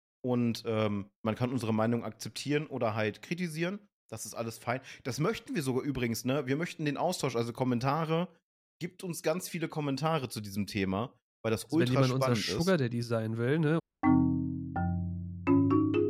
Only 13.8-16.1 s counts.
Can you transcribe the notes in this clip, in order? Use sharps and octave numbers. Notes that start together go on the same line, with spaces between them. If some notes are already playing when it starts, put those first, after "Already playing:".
F#2 C#3 F3 C4 D#4
F#2 F3
G#2 D#3 C#4 F4
D#4 F#4
F4 G#4